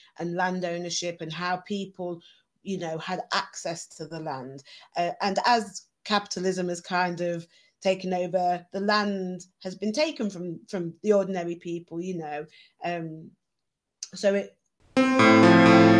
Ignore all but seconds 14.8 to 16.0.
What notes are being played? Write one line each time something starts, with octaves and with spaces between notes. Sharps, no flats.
C4
A2
F3
A2